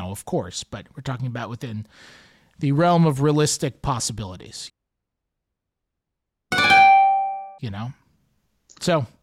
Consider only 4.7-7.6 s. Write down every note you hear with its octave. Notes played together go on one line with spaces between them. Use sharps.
F#5
D5
G#5
G5